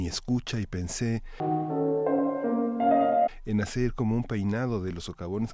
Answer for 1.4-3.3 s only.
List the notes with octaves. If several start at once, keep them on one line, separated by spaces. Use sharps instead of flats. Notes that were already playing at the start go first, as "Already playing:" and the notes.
Already playing: D#3 F#4
C#4 A4
C#4 C5
A#3
C#4 F5
D#5
F5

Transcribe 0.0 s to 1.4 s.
mi escucha y pensé